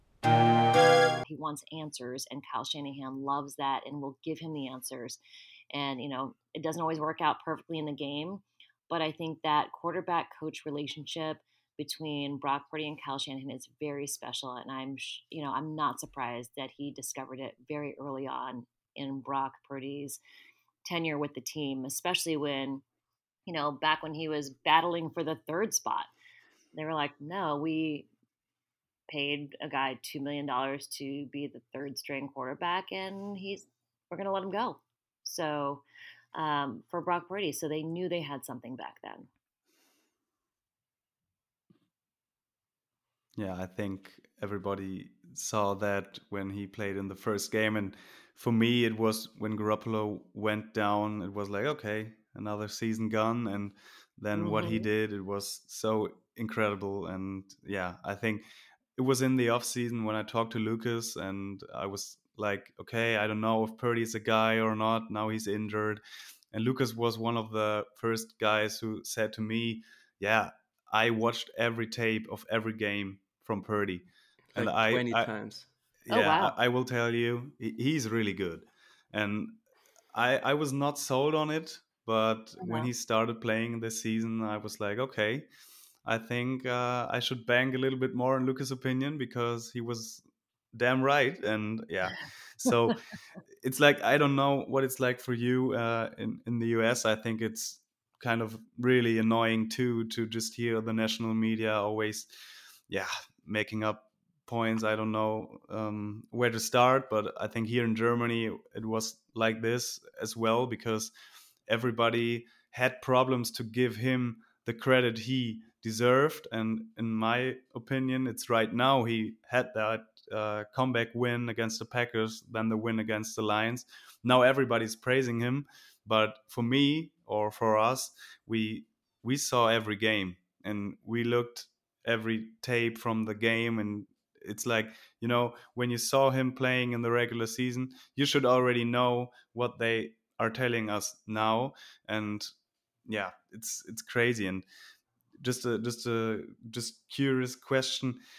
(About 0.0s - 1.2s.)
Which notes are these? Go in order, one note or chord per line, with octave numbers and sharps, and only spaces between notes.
A#2 D#3 G5
B2 D#3 G4 B4 F5 G#6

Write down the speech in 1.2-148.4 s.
He wants answers, and Kyle Shanahan loves that and will give him the answers. And, you know, it doesn't always work out perfectly in the game, but I think that quarterback coach relationship between Brock Purdy and Kyle Shanahan is very special, and I'm you know I'm not surprised that he discovered it very early on in Brock Purdy's tenure with the team, especially when you know back when he was battling for the third spot. They were like, no, we paid a guy two million dollars to be the third string quarterback, and he's we're gonna let him go. So um, for Brock Purdy. So they knew they had something back then. Yeah, I think everybody saw that when he played in the first game. And for me, it was when Garoppolo went down, it was like, okay, another season gone. And then mm-hmm. what he mm-hmm. did, it was so incredible. And yeah, I think it was in the off season when I talked to Lucas and I was like, okay, I don't know if Purdy's a guy or not. Now he's injured. And Lucas was one of the first guys who said to me, yeah, I watched every tape of every game from Purdy. Like and I 20 I, times. Oh, yeah, oh, wow. I, I, will tell you, he's really good. And I I was not sold on it, but when uh-huh. he started playing this season, I was like, okay, I think uh, I should bank a little bit more on Lucas' opinion because he was damn right and yeah. So it's like i don't know what it's like for you uh, in in the us i think it's kind of really annoying too to just hear the national media always yeah making up points i don't know um, where to start but i think here in germany it was like this as well because everybody had problems to give him the credit he deserved and in my opinion it's right now he had that uh, comeback win against the Packers then the win against the Lions. Now everybody's praising him, but for me or for us, we we saw every game and we looked every tape from the game and it's like you know when you saw him playing in the regular season you should already know what they are telling us now and yeah it's it's crazy and just a just a just curious question